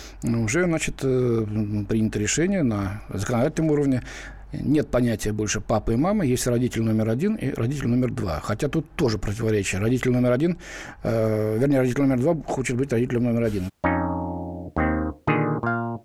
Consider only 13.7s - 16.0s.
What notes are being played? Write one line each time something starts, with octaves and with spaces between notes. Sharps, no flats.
F2 C#4 D#4
D#2 D#3 C4
A#2 D3 D#3 G#4
A#2 F5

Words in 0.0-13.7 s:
уже, значит, э, принято решение на законодательном уровне нет понятия больше папы и мамы, есть родитель номер один и родитель номер два. Хотя тут тоже противоречие. Родитель номер один, э, вернее, родитель номер два хочет быть родителем номер один.